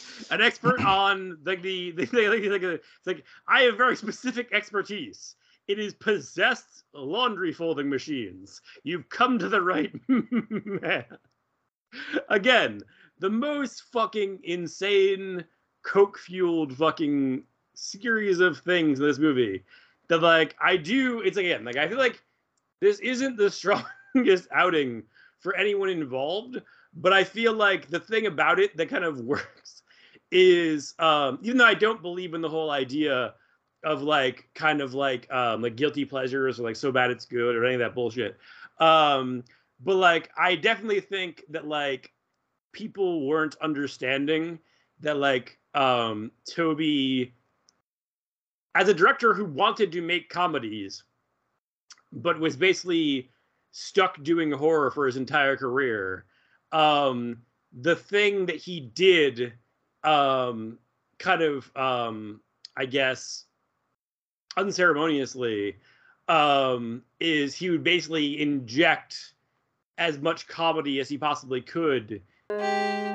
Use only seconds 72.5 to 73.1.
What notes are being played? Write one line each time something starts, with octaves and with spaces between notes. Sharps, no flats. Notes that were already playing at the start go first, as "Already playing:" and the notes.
Already playing: G#3
G4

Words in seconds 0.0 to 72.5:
An expert on like the, the, the, like, it's like I have very specific expertise. It is possessed laundry folding machines. You've come to the right man. Again, the most fucking insane coke fueled fucking series of things in this movie that like I do it's again like I feel like this isn't the strongest outing for anyone involved but I feel like the thing about it that kind of works is um, even though I don't believe in the whole idea of like kind of like um, like guilty pleasures or like so bad it's good or any of that bullshit. Um, but like I definitely think that like people weren't understanding that like um Tobe as a director who wanted to make comedies but was basically stuck doing horror for his entire career um, the thing that he did, um, kind of, um, I guess, unceremoniously, um, is he would basically inject as much comedy as he possibly could